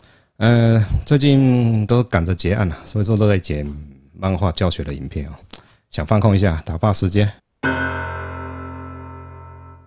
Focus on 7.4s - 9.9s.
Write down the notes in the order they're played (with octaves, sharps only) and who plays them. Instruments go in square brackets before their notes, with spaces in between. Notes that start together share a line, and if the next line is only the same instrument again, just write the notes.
[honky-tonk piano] F1 C3 F#6 G6